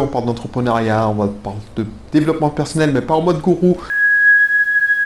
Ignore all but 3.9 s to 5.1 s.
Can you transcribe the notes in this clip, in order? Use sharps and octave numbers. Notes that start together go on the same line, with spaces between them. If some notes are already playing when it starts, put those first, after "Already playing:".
Already playing: G#6
G#6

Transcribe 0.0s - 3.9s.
On parle d'entrepreneuriat, on parle de développement personnel, mais pas en mode gourou,